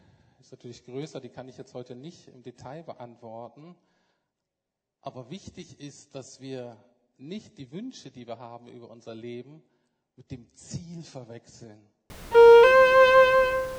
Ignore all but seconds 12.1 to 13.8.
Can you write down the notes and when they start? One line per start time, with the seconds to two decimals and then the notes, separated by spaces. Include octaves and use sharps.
12.33 A#4
12.63 C5